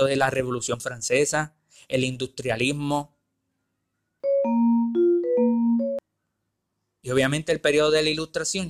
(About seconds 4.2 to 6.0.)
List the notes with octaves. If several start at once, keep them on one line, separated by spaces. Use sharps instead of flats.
C#5
A#3
F4
B4
A#3
C#5